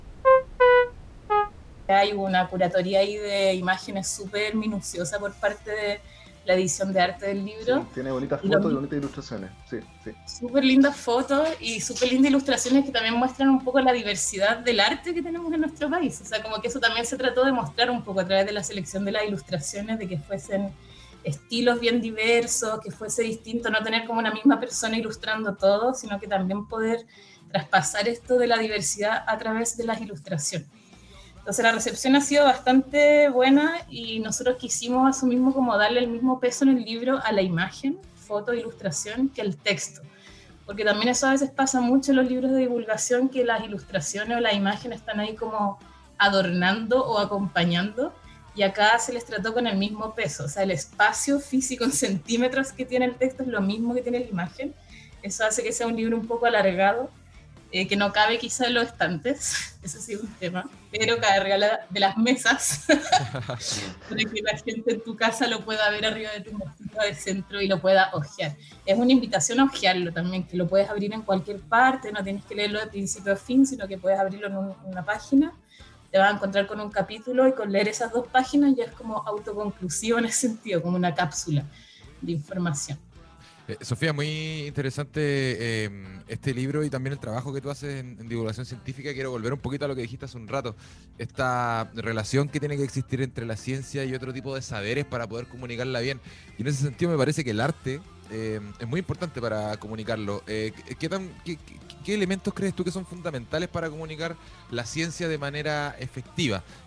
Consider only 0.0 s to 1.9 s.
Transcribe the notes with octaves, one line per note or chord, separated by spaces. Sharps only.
C5
B4
G#4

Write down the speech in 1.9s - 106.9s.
hay, una curatoría ahí de imágenes súper minuciosa por parte de la edición de arte del libro. tiene bonitas fotos y bonitas ilustraciones, sí, sí. Súper lindas fotos y súper lindas ilustraciones que también muestran un poco la diversidad del arte que tenemos en nuestro país. O sea, como que eso también se trató de mostrar un poco a través de la selección de las ilustraciones, de que fuesen estilos bien diversos, que fuese distinto, no tener como una misma persona ilustrando todo, sino que también poder traspasar esto de la diversidad a través de las ilustraciones. Entonces la recepción ha sido bastante buena y nosotros quisimos asimismo como darle el mismo peso en el libro a la imagen, foto, ilustración, que el texto. Porque también eso a veces pasa mucho en los libros de divulgación, que las ilustraciones o la imagen están ahí como adornando o acompañando y acá se les trató con el mismo peso, o sea, el espacio físico en centímetros que tiene el texto es lo mismo que tiene la imagen. Eso hace que sea un libro un poco alargado, eh, que no cabe quizá en los estantes, eso sí es un tema, pero cabe de las mesas, para que la gente en tu casa lo pueda ver arriba de tu mesita de centro y lo pueda hojear. Es una invitación a hojearlo también, que lo puedes abrir en cualquier parte, no tienes que leerlo de principio a fin, sino que puedes abrirlo en una página te vas a encontrar con un capítulo y con leer esas dos páginas ya es como autoconclusivo en ese sentido, como una cápsula de información. Eh, Sofía, muy interesante eh, este libro y también el trabajo que tú haces en, divulgación científica. Quiero volver un poquito a lo que dijiste hace un rato, esta relación que tiene que existir entre la ciencia y otro tipo de saberes para poder comunicarla bien. Y en ese sentido me parece que el arte eh, es muy importante para comunicarlo. ¿qué, tan, ¿Qué elementos crees tú que son fundamentales para comunicar la ciencia de manera efectiva?